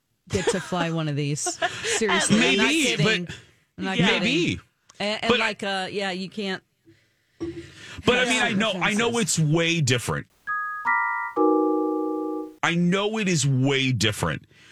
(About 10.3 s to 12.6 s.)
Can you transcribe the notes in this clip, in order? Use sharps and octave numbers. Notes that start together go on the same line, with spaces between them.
D#6 G#6
A#5 B5 D6 F6 A#6 B6
D#4 F#4 A#4 B4 G#5 D6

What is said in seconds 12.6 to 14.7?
I know it is way different.